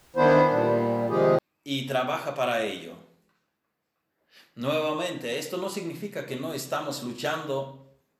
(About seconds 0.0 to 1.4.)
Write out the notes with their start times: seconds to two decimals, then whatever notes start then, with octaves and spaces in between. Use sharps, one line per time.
0.16 D#3 E3 B3 D4 E4 C5
0.50 A#2 G3
1.10 C3 D#3 F3 G#3 G4 G#4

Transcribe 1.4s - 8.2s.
y trabaja para ello. Nuevamente, esto no significa que no estamos luchando